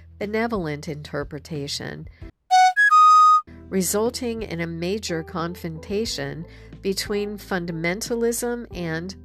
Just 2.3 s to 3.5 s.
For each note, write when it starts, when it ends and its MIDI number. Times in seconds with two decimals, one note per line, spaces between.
2.51 2.67 78
2.77 2.88 92
2.91 3.36 87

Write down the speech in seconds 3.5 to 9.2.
resulting in a major confrontation between fundamentalism and